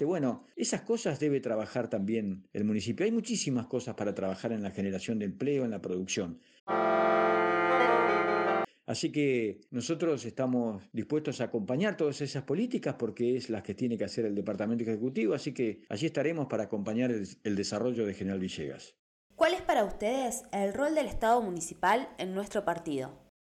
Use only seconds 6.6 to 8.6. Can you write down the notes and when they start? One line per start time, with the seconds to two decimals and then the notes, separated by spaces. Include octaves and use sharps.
6.68 A2 F3 G3 A3
7.67 C4
7.78 B3
7.86 G#3 A#3
8.06 G#3
8.26 G#3
8.46 G3 A3